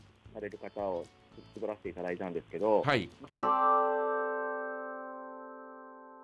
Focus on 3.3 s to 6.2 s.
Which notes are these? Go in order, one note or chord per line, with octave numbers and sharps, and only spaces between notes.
C4 G4 A4 D5